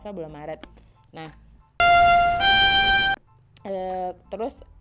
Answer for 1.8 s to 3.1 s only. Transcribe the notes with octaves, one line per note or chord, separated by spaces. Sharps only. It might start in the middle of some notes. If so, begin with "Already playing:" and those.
Already playing: F5
G5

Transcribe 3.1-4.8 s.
e, terus